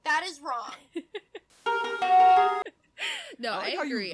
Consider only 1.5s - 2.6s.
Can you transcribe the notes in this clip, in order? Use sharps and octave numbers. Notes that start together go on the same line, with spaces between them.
A#4
A#4
F#4
A#4
G#4